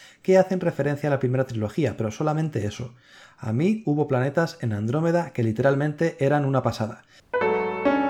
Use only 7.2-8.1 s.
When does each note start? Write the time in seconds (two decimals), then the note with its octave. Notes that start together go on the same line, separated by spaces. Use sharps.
7.34 B4
7.41 G#2 F#3 A3 A4
7.85 C#4